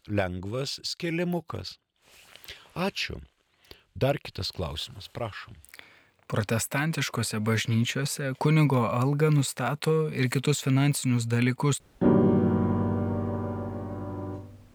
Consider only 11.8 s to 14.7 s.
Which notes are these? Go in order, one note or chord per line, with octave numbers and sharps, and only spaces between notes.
G1 G2 A#2 D#3 F#3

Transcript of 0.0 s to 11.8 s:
lengvas skilimukas. Ačiū. Dar kitas klausimas, prašom. Protestantiškose bažnyčiose kunigo algą nustato ir kitus finansinius dalykus